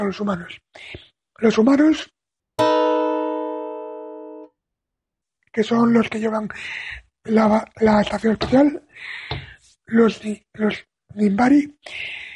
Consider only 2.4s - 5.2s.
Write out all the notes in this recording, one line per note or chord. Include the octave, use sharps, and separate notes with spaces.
D#4 A4 B4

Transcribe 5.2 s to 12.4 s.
que son los que llevan la, la estación especial, los, los Nimbari,